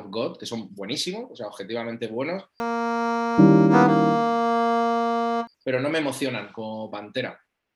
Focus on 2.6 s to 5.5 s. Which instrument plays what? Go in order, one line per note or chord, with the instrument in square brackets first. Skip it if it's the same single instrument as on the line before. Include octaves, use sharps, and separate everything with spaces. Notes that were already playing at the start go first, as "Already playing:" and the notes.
Already playing: [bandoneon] A#3
[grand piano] D#3 G3 C#4 E4
[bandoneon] B3
A#3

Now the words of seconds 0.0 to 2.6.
of God, que son buenísimos, o sea, objetivamente buenos,